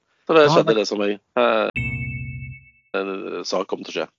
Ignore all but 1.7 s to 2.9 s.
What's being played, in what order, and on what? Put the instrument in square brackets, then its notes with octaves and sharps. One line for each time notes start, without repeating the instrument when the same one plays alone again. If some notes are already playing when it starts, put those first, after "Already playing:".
[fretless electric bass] F1 C2 A#2 [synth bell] C#7 E7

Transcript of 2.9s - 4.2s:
sa kom til å skje.